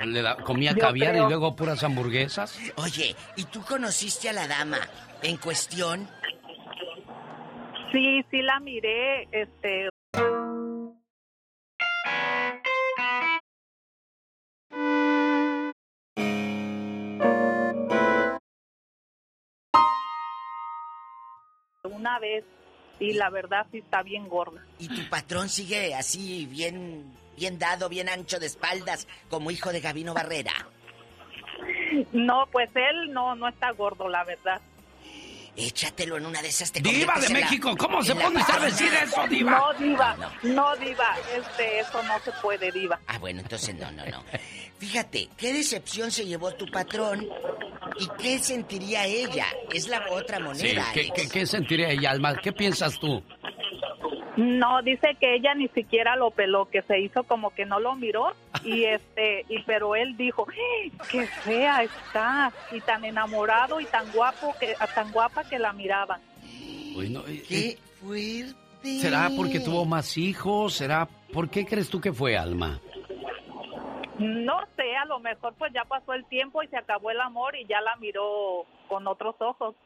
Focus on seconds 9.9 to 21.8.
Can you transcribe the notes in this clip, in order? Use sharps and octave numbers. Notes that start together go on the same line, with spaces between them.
A#3 E4
F5
B3 G#5
C5
B3
E4
D4 B4
G#2 C#3 D#4
A#3 F4 C#5 D5
C#2 A2 C4 E4 B4
A#5 C6 D#6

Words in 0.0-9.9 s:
Le da- comía Yo caviar creo- y luego puras hamburguesas. Oye, ¿y tú conociste a la dama en cuestión? Sí, sí la miré este